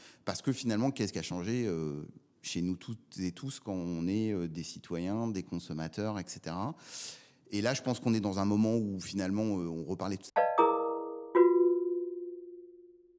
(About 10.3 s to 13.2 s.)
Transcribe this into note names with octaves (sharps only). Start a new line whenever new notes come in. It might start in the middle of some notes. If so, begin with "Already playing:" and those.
B4 D5 D#5 F5 A5
E4 G#4 A#4 A#5 D6 D#6
F4 F#4 B4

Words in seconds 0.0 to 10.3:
parce que finalement qu'est-ce qui a changé euh, chez nous toutes et tous quand on est euh, des citoyens, des consommateurs, etc. Et là je pense qu'on est dans un moment où finalement euh, on reparlait tout